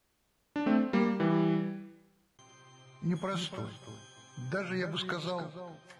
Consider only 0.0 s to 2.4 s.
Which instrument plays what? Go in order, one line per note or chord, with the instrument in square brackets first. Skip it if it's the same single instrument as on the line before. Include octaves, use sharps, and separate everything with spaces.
[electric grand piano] D4
A3 C4
G3 A#3
E3 G3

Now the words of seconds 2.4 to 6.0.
непростой. Даже, я бы сказал,